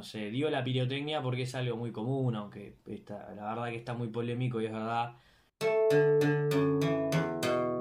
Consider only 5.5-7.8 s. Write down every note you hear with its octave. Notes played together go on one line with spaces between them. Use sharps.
A3
D3
D3
F#2
E3
E2
B2